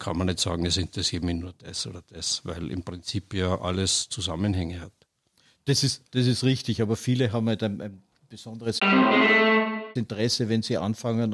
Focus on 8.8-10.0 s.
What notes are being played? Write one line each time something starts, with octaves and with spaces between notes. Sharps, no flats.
G3
C3
A2
G#3
A3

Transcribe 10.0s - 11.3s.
Interesse, wenn sie anfangen